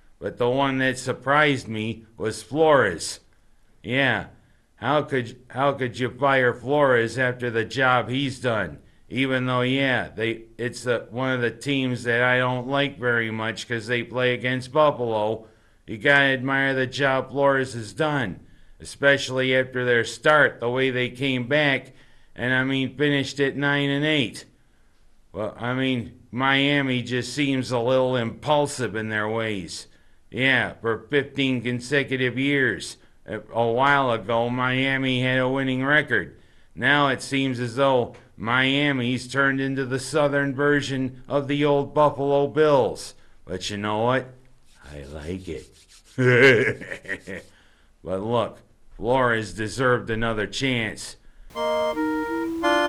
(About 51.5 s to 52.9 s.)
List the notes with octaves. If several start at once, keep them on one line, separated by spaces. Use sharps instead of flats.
A#3 D#5 C6
D#4 A#4
E4
D4 F4 C6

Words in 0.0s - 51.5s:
But the one that surprised me was Flores. Yeah, how could how could you fire Flores after the job he's done? Even though, yeah, they it's one of the teams that I don't like very much because they play against Buffalo. You gotta admire the job Flores has done, especially after their start, the way they came back, and I mean finished at nine and eight. Well, I mean Miami just seems a little impulsive in their ways. Yeah, for 15 consecutive years. A while ago, Miami had a winning record. Now it seems as though Miami's turned into the southern version of the old Buffalo Bills. But you know what? I like it. but look, Flores deserved another chance.